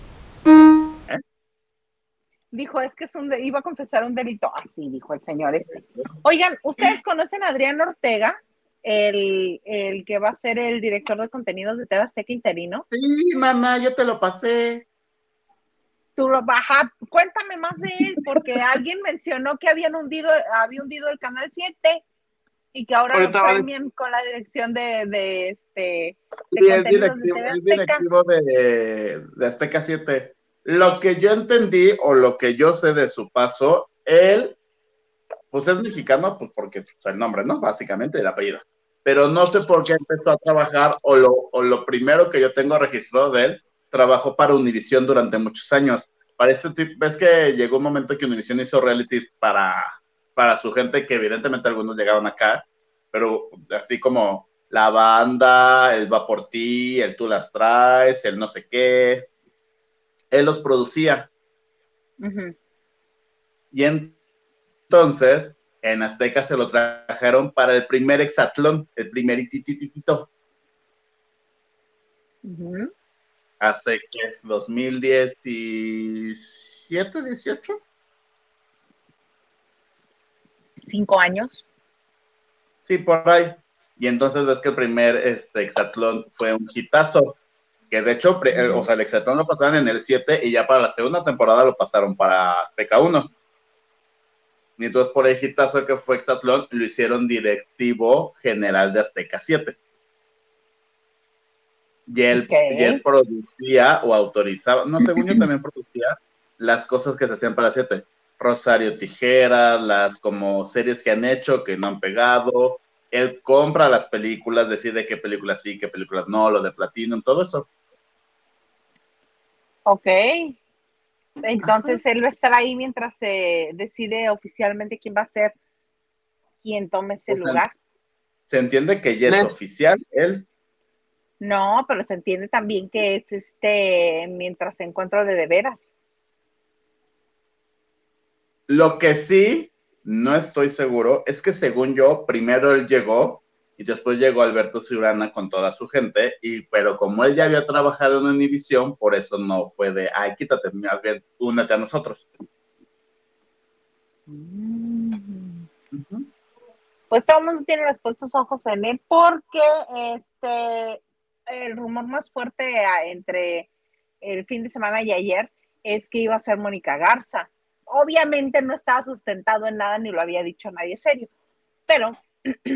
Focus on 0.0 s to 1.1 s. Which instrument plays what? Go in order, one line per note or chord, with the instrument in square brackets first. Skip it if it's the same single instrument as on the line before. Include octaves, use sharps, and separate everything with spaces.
[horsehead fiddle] D#4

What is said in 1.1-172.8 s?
¿Eh? Dijo, es que es un de- iba a confesar un delito. Así dijo el señor este. Oigan, ¿ustedes conocen a Adrián Ortega? El, el que va a ser el director de contenidos de TV Azteca interino. Sí, mamá, yo te lo pasé. Tú lo baja, cuéntame más de él, porque alguien mencionó que habían hundido, había hundido el canal 7 y que ahora lo premian con la dirección de, de este de Sí, es contenidos de directivo, es Azteca. directivo de, de Azteca 7. Lo que yo entendí o lo que yo sé de su paso, él, pues es mexicano, pues porque pues, el nombre, ¿no? Básicamente el apellido. Pero no sé por qué empezó a trabajar o lo, o lo primero que yo tengo registrado de él, trabajó para Univision durante muchos años. Para este tipo, ves que llegó un momento que Univision hizo realities para, para su gente, que evidentemente algunos llegaron acá, pero así como la banda, el va por ti, el tú las traes, el no sé qué. Él los producía. Ujú. Y entonces, en Azteca se lo trajeron para el primer hexatlón, el primer itititito, Ujú. hace que 2017, 18. Cinco años. Sí, por ahí. Y entonces ves que el primer este, hexatlón fue un hitazo. Que de hecho, o sea, el hexatlón lo pasaron en el 7 y ya para la segunda temporada lo pasaron para Azteca 1. Y entonces por el hitazo que fue hexatlón, lo hicieron directivo general de Azteca 7. Y él, Ok. y él producía o autorizaba, no, según yo también producía las cosas que se hacían para 7. Rosario Tijeras, las como series que han hecho, que no han pegado. Él compra las películas, decide qué películas sí, qué películas no, lo de Platinum, todo eso. Ok. Entonces él va a estar ahí mientras se decide oficialmente quién va a ser quien tome ese O sea, lugar. Se entiende que ya es Next. oficial, él. No, pero se entiende también que es este mientras se encuentra de de veras. Lo que sí, no estoy seguro, es que según yo, primero él llegó y después llegó Alberto Ciurana con toda su gente, y pero como él ya había trabajado en Univision, por eso no fue de, ay, quítate, más bien, únete a nosotros. Ujú. pues todo el mundo tiene los puestos ojos en él porque este el rumor más fuerte entre el fin de semana y ayer es que iba a ser Mónica Garza. Obviamente no estaba sustentado en nada ni lo había dicho nadie serio, pero